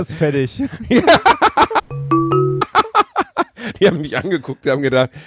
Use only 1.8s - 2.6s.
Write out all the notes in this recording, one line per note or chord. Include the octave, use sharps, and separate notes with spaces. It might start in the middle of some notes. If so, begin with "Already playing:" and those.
C#3
C#3 E4
C#3 F#4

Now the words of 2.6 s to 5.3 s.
Die haben mich angeguckt, die haben gedacht,